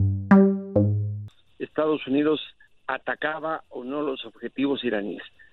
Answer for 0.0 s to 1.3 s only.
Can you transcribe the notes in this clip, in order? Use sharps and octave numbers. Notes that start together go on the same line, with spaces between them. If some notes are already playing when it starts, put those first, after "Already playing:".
Already playing: G2
G3
G#2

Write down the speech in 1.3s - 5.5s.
Estados Unidos atacaba o no los objetivos iraníes.